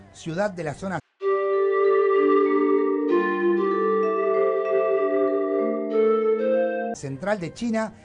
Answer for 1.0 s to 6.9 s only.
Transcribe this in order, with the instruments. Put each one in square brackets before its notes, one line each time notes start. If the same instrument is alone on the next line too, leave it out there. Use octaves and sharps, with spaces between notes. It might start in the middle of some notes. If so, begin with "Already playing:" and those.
[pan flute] G4 [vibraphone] D5
[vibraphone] A4
A4
D4
A#3
A#4
[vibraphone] G3 [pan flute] F4
[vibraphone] E4
[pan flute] G4
[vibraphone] A4
E5
C5
E5
D4
A#4
A3
[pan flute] A4 [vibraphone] A#4
[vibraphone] E4
[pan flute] C5
[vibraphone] F5